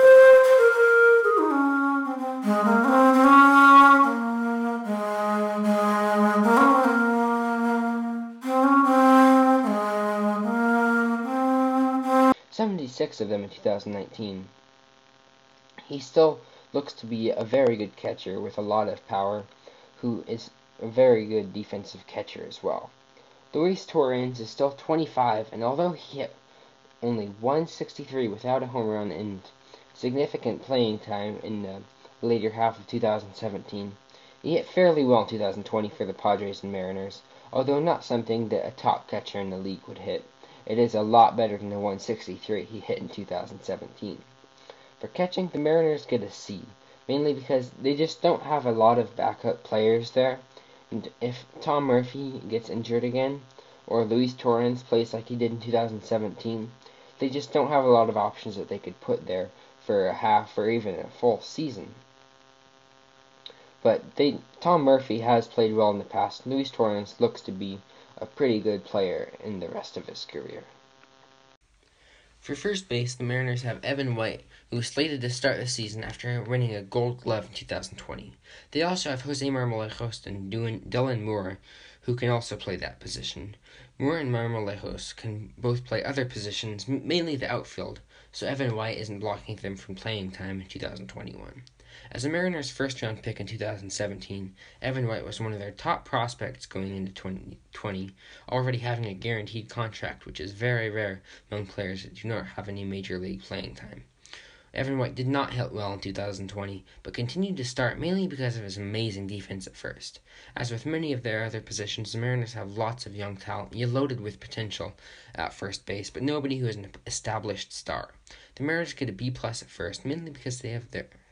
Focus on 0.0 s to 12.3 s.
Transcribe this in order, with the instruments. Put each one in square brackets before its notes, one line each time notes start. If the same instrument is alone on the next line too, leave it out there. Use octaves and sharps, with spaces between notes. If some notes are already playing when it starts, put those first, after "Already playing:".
Already playing: [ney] C5
C5
A#4
A#4
G#4
D#4
C#4
C4
C4
G#3
A#3
C#4
C4
C4
C#4
A#3
G#3
G#3
A#3
C#4
C4
A#3
C4
C#4
C4
A#3
G#3
A#3
C4
C4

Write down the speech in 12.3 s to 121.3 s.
76 of them in 2019, he still looks to be a very good catcher with a lot of power, who is a very good defensive catcher as well. Luis Torrens is still 25, and although he hit only 163 without a home run and significant playing time in the later half of 2017, he hit fairly well in 2020 for the Padres and Mariners, although not something that a top catcher in the league would hit. It is a lot better than the 163 he hit in 2017. For catching, the Mariners get a C, mainly because they just don't have a lot of backup players there. And if Tom Murphy gets injured again, or Luis Torrens plays like he did in 2017, they just don't have a lot of options that they could put there for a half or even a full season. But they Tom Murphy has played well in the past. Luis Torrens looks to be a pretty good player in the rest of his career. For first base, the Mariners have Evan White, who was slated to start the season after winning a Gold Glove in 2020. They also have Jose Marmolejos and Dylan Moore, who can also play that position. Moore and Marmolejos can both play other positions, mainly the outfield, so Evan White isn't blocking them from playing time in 2021. As a Mariners first round pick in 2017, Evan White was one of their top prospects going into 2020, already having a guaranteed contract, which is very rare among players that do not have any major league playing time. Evan White did not hit well in 2020, but continued to start mainly because of his amazing defense at first. As with many of their other positions, the Mariners have lots of young talent, loaded with potential at first base, but nobody who is an established star. The Mariners get a B plus at first, mainly because they have their